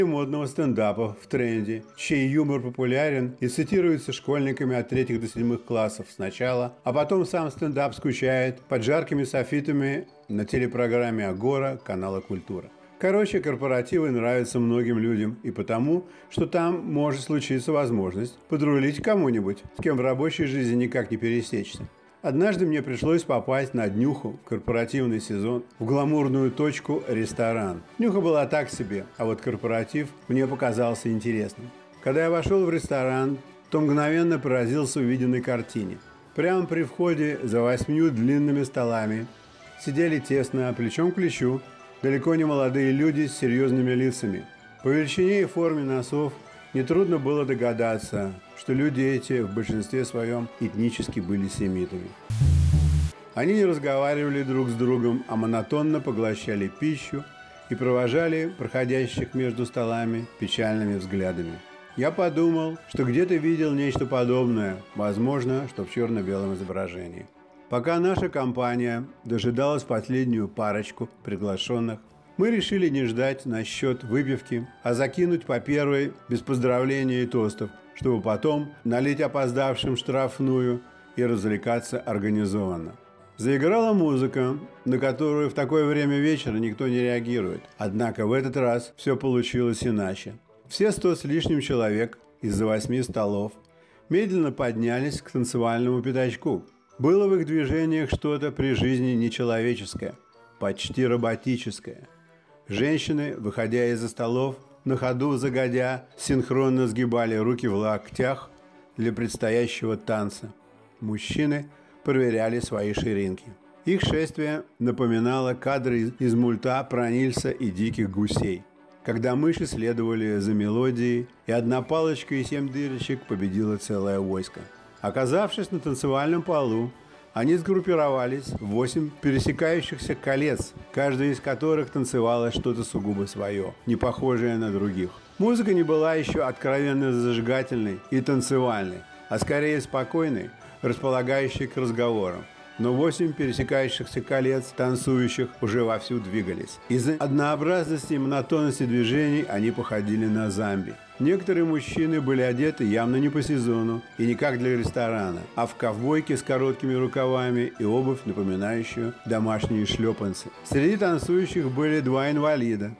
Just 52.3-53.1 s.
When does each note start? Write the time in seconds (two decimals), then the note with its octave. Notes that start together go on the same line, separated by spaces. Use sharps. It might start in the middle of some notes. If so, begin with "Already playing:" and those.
Already playing: A2
52.41 E2 C#3
52.73 D#2 D3